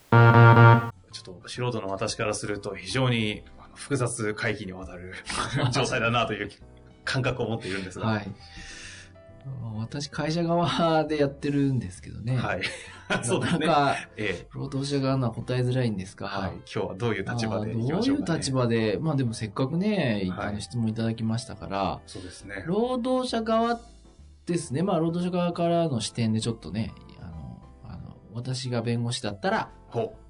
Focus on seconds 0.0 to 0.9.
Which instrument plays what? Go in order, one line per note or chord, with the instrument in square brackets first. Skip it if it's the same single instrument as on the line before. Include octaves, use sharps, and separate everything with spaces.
[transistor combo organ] A#2
A#2
A#2